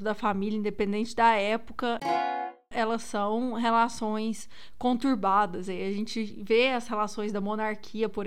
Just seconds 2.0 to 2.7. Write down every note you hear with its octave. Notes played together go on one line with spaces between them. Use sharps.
B3 C#4 F4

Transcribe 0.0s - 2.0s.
da família, independente da época,